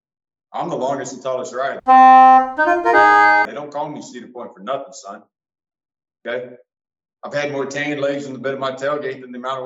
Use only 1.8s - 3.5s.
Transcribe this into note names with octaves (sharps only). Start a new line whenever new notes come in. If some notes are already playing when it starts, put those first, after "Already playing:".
C4
D#4
F4
F4 A#4
D#4 G#4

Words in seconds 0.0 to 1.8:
I'm the longest and tallest rider.